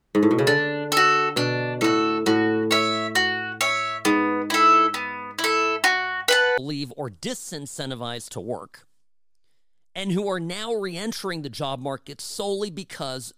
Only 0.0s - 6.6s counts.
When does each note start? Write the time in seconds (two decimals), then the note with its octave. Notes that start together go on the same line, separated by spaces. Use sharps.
0.15 G#2
0.23 A2
0.31 B2
0.38 C#3
0.47 D3 D4
0.92 A4
0.97 F#4
1.36 B2 D4
1.81 A2 F#4 A4
2.26 A2 F#4
2.71 C#5 E5
3.15 F#4
3.61 C#5 E5
4.05 G#2 B3
4.50 E4 A4
4.94 B3
5.39 E4
5.44 A4
5.84 F#4
6.28 B4 F#5 A5